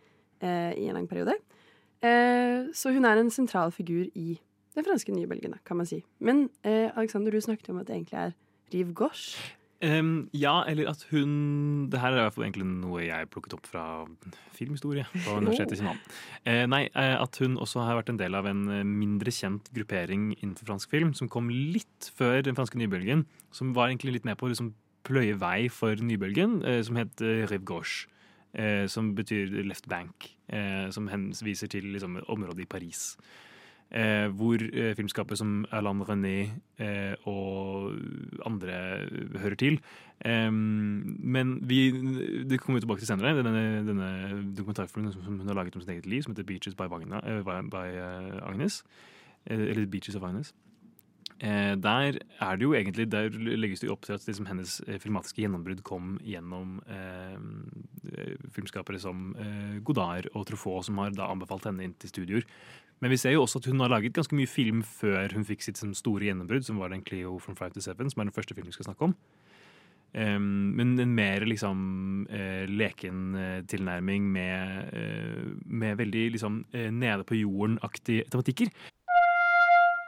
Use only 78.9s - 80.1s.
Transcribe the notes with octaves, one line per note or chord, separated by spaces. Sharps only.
F5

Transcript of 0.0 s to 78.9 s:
i en lang periode. Så hun er en sentral figur i den franske nye bølgen, kan man si. Men Alexander, du snakket om at det egentlig er Rive Gauche. Em, ja, eller at hun Det her er i hvert fall egentlig noe jeg plukket opp fra filmhistorie på Universitetet i København. Uh, nei, eh, at hun også har vært en del av en eh, mindre kjent gruppering innenfor fransk film, som kom litt før den franske nybølgen, som var egentlig litt med på å liksom, pløye vei for nybølgen, uh, som het eh, Rive Gauche. Eh, som betyr left bank, eh, som henviser til liksom, et område i Paris. Eh, hvor eh, filmskapet som Alain René eh, og andre hører til. Men vi, det kommer vi tilbake til senere. Denne, denne dokumentarfilmen som hun har laget om sitt eget liv, som heter 'Beaches by, Vagna, eh, by, eh, Agnes'. Eh, eller 'Beaches of Agnes'. Der er det jo egentlig, der legges det jo opp til at liksom hennes filmatiske gjennombrudd kom gjennom filmskapere som Godard og Truffaut, som har da anbefalt henne inn til studioer. Men vi ser jo også at hun har laget ganske mye film før hun fikk sitt store gjennombrudd, som var den Cleo from 5 to 7, som er den første filmen vi skal snakke om. Um, men en mer liksom uh, leken uh, tilnærming med, uh, med veldig liksom nede på jorden-aktige tematikker.